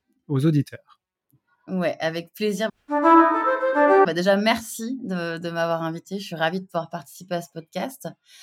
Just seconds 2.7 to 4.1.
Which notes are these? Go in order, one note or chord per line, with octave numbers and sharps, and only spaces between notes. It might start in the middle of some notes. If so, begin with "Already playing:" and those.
D4
E4
D#4
A4
C5
C5
D4
G4